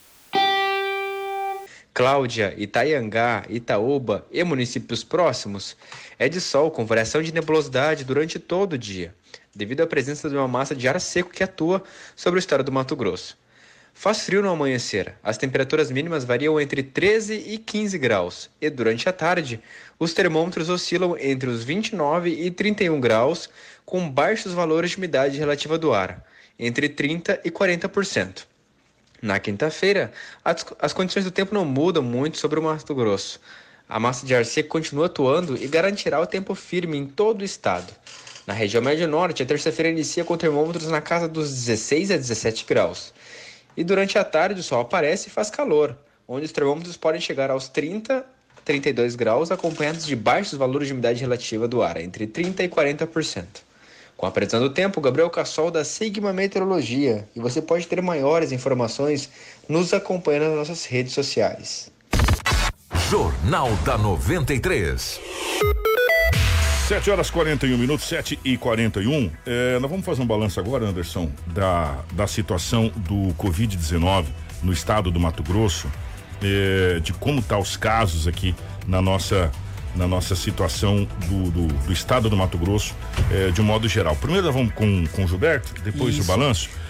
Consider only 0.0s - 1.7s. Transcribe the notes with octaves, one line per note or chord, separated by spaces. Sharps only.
G4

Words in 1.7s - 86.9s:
Cláudia, Itaiangá, Itaúba e municípios próximos, é de sol com variação de nebulosidade durante todo o dia, devido à presença de uma massa de ar seco que atua sobre o estado do Mato Grosso. Faz frio no amanhecer. As temperaturas mínimas variam entre 13 e 15 graus, e durante a tarde, os termômetros oscilam entre os 29 e 31 graus, com baixos valores de umidade relativa do ar entre 30% e 40%. Na quinta-feira, as, as condições do tempo não mudam muito sobre o Mato Grosso. A massa de ar seco continua atuando e garantirá o tempo firme em todo o estado. Na região médio norte, a terça-feira inicia com termômetros na casa dos 16 a 17 graus. E durante a tarde o sol aparece e faz calor, onde os termômetros podem chegar aos 30 a 32 graus, acompanhados de baixos valores de umidade relativa do ar, entre 30 e 40%. Com a previsão do tempo, Gabriel Cassol da Sigma Meteorologia. E você pode ter maiores informações nos acompanhando nas nossas redes sociais. Jornal da 93. 7 horas 41 minutos, 7 e 41. É, nós vamos fazer um balanço agora, Anderson, da, da situação do Covid-19 no estado do Mato Grosso, é, de como estão tá os casos aqui na nossa na nossa situação do, do, do estado do Mato Grosso eh, de um modo geral. Primeiro nós vamos com, com o Gilberto, depois isso, o balanço.